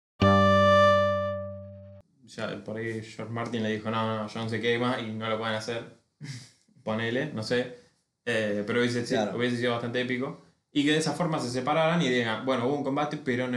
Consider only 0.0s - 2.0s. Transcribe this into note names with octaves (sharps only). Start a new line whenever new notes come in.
G2 D5